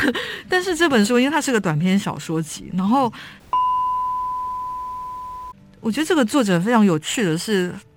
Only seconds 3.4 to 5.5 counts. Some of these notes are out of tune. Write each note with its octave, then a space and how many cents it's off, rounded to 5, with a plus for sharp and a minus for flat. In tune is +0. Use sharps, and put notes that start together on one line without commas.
B5 +25